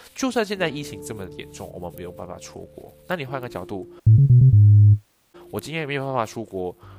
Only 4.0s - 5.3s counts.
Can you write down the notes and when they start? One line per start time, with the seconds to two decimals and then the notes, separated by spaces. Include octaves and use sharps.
4.07 A2
4.18 C#3
4.30 B2
4.41 C3
4.53 G#2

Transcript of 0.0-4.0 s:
就算现在疫情这么严重，我们没有办法出国，那你换个角度，